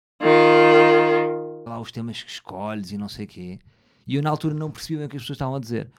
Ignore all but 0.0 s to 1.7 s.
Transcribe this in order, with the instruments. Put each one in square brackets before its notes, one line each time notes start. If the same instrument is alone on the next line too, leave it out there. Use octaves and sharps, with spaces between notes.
[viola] D#3 F4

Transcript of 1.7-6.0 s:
lá os temas que escolhes e não sei o quê. E eu, na altura, não percebia bem o que as pessoas estavam a dizer.